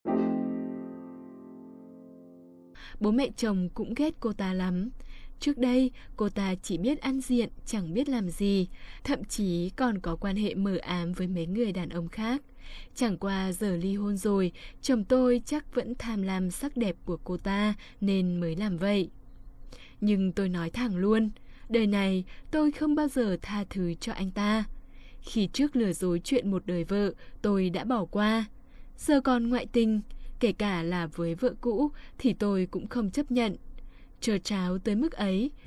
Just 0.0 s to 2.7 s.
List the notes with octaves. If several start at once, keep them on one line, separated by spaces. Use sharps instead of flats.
F3 A3 C4 D#4 G4